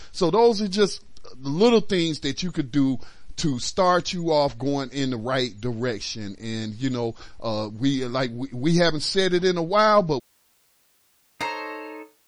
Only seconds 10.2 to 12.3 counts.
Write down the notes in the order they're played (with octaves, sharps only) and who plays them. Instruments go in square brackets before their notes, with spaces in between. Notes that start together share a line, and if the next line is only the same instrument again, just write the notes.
[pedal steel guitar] D#4 A4 C#5 [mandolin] C5 A#5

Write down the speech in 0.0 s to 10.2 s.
So those are just little things that you could do to start you off going in the right direction. And, you know, uh, we, like, we, we haven't said it in a while, but